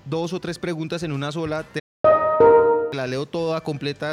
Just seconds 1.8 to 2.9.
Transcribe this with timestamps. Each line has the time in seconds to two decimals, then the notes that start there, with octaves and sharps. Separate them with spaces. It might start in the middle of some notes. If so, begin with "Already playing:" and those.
2.04 D#5
2.40 A#4